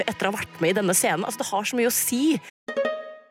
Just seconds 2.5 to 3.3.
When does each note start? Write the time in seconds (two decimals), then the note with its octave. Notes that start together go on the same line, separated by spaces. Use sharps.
2.68 D#5
2.77 C#5
2.85 D#5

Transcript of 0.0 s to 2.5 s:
etter å ha vært med i denne scenen. Altså, det har så mye å si